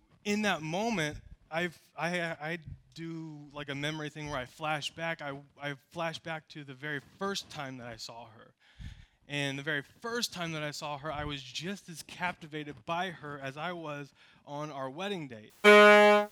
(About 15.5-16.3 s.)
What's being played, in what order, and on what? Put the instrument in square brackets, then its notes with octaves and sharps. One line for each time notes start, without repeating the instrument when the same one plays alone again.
[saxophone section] G#3